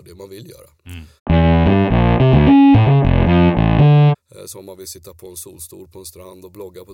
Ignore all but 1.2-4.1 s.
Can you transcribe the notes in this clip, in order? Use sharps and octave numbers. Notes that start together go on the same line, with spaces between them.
E2
G2
A#1
C3
D2
C#4
A2
C#3
F1
F2
A1
D3